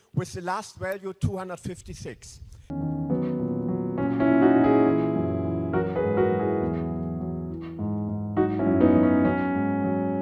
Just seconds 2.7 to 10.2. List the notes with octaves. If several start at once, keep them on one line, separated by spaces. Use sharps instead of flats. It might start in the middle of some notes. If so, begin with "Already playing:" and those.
Already playing: E2 D#3 C#4
D#3
F#3 B3
A#2
F#3
A#2 C#4
C#4 E4
A#2
D#4 F#4
A#2
E4 G#4
E3
F#2
E3
F#3 F#4 A#4
G#4 B4
G#2
F#4 A#4
F#3
E4 G#4
E2
F#3
F#3
E3
G#2
G#2
F#3 D#4 F#4
C#4 E4
F#2
B3 D#4
F#3
C#4
F#3 C#4
G#2
F#3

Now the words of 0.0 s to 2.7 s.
with the last value 256.